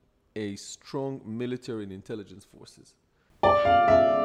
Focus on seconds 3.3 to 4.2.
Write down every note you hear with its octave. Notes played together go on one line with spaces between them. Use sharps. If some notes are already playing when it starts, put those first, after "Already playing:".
D5
F5
E5